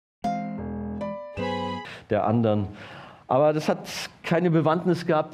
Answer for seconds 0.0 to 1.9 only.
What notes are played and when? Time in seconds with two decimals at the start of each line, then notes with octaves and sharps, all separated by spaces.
0.24 E3 G#3 C4 F5
0.58 E1
1.01 D5 B5
1.37 G2 F#3 B3 G#4 B4 C5 B5 E7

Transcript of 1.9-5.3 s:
der anderen. Aber das hat keine Bewandtnis gehabt.